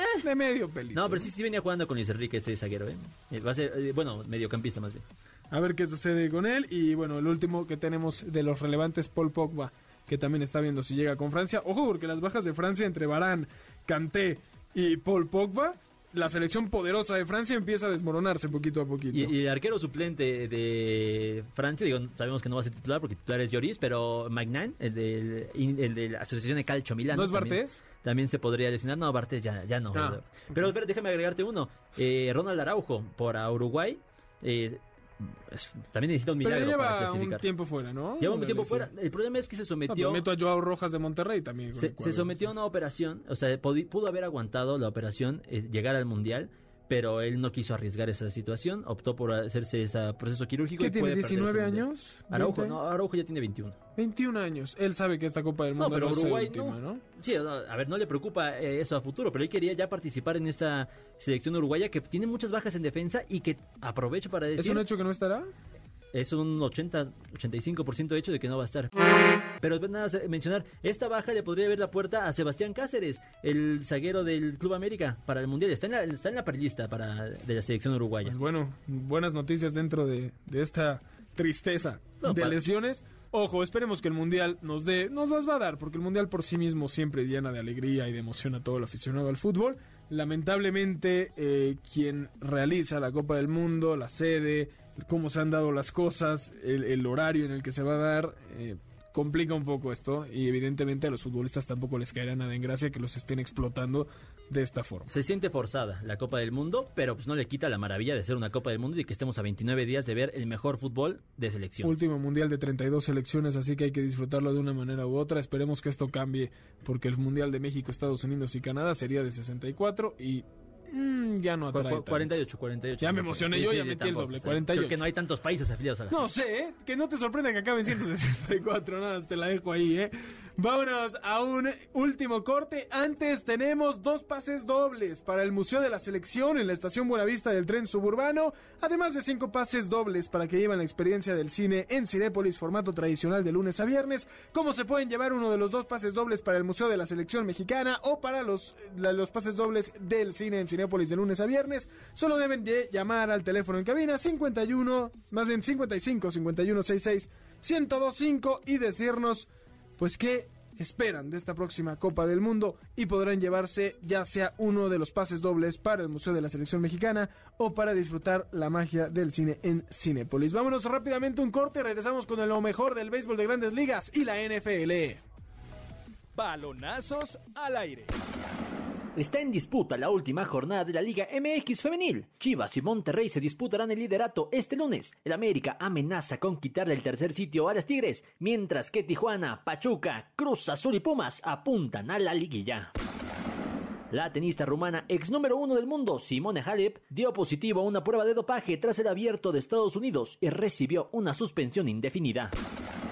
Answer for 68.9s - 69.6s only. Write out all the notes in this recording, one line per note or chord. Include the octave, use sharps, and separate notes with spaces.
F3 G3 G#3